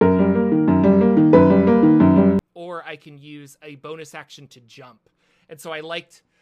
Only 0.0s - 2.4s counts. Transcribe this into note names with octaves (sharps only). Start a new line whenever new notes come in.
F#2 A#4
G3
A#3
D#3
F#2
G3
A#3
D#3
F#2 B4
G3
A#3
D#3
F#2
G3